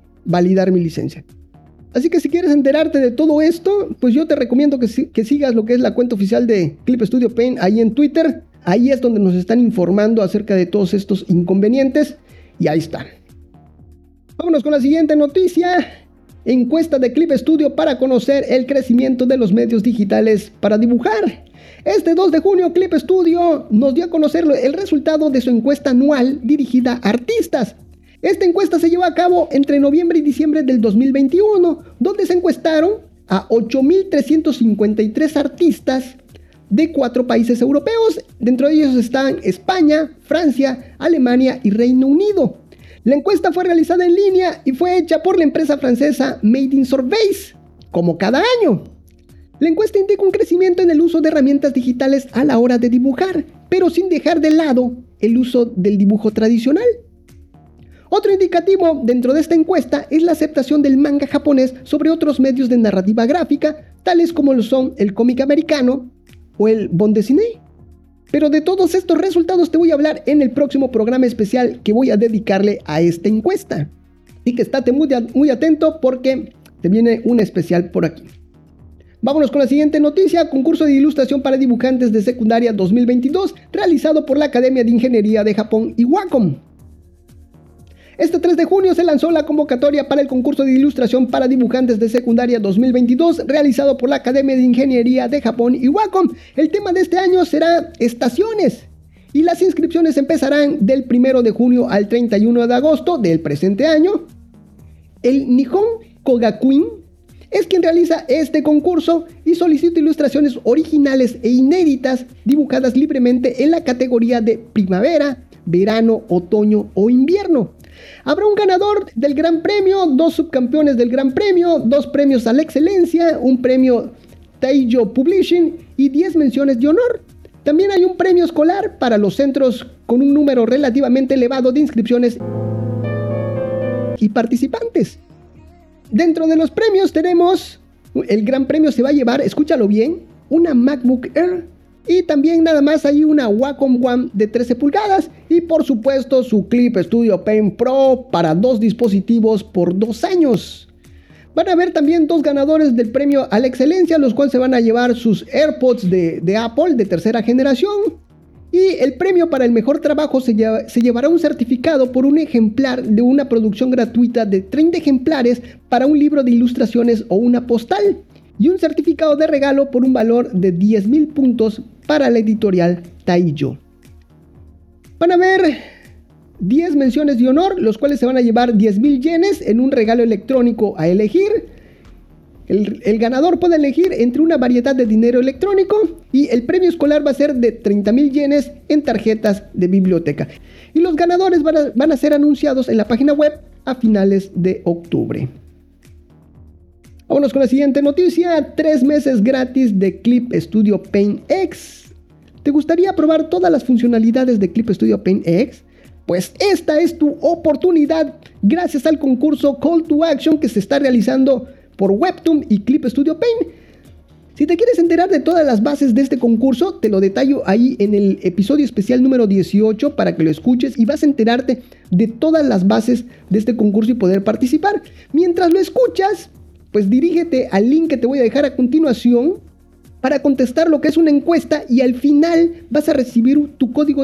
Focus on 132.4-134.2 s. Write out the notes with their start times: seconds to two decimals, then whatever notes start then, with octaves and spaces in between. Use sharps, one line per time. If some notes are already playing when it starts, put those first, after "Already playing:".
Already playing: A2 F3 G#3 B3
132.54 A2
132.78 B3
133.04 G#3 D5
133.30 F3 C#5
133.56 A2 C5
133.82 B3 D5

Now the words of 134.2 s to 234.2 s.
y participantes. Dentro de los premios tenemos, el gran premio se va a llevar, escúchalo bien, una MacBook Air y también nada más hay una Wacom One de 13 pulgadas y por supuesto su Clip Studio Paint Pro para dos dispositivos por dos años. Van a haber también dos ganadores del premio a la excelencia, los cuales se van a llevar sus AirPods de, Apple de tercera generación. Y el premio para el mejor trabajo se, llevará un certificado por un ejemplar de una producción gratuita de 30 ejemplares para un libro de ilustraciones o una postal. Y un certificado de regalo por un valor de 10.000 puntos para la editorial Taiyo. Van a ver 10 menciones de honor, los cuales se van a llevar 10.000 yenes en un regalo electrónico a elegir. El, ganador puede elegir entre una variedad de dinero electrónico y el premio escolar va a ser de 30.000 yenes en tarjetas de biblioteca. Y los ganadores van a ser anunciados en la página web a finales de octubre. Vámonos con la siguiente noticia. Tres meses gratis de Clip Studio Paint X. ¿Te gustaría probar todas las funcionalidades de Clip Studio Paint X? Pues esta es tu oportunidad gracias al concurso Call to Action que se está realizando por Webtoon y Clip Studio Paint. Si te quieres enterar de todas las bases de este concurso, te lo detallo ahí en el episodio especial número 18 para que lo escuches y vas a enterarte de todas las bases de este concurso y poder participar. Mientras lo escuchas, pues dirígete al link que te voy a dejar a continuación para contestar lo que es una encuesta y al final vas a recibir tu código